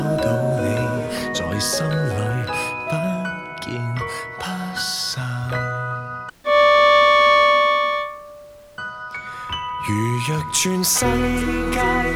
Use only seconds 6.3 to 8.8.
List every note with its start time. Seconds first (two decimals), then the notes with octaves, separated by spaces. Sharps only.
6.47 D5 C#6